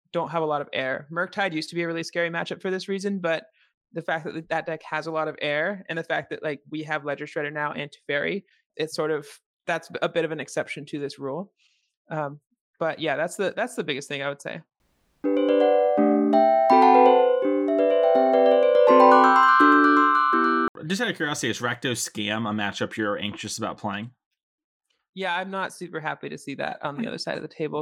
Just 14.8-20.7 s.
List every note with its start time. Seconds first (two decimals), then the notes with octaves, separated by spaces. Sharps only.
15.24 D4 G4 B4
15.37 C5
15.49 B4 D5
15.60 D5 F#5
15.97 A3 D4 G4
16.33 E5 G5
16.70 C4 F#4 A4 G5 B5
16.82 F#5 A5
16.95 B4
17.06 C5
17.42 D4 G4
17.68 E5
17.79 B4 D5
17.90 C5 E5
18.03 E5 G5
18.15 C4 G4 E5 G5
18.33 B4 D5
18.46 D5
18.51 C5
18.63 C5
18.75 B4 D5
18.87 C4 F#4 A4 A5 C6
19.00 G5 B5
19.12 D6 F#6
19.24 E6 G6
19.36 C6 E6
19.43 G6
19.48 D6 F#6
19.60 D4 F#4 A4 E6 G6
19.72 E6 G6
19.84 D6 F#6
19.97 C6 E6
20.15 D6 F#6
20.33 B3 E4 G4 E6 G6
20.44 D6 F#6